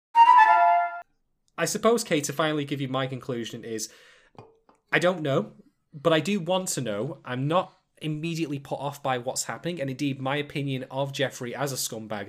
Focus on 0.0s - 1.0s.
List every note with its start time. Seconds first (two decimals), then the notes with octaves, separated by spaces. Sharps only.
0.15 A#5
0.26 B5
0.37 A5
0.47 F5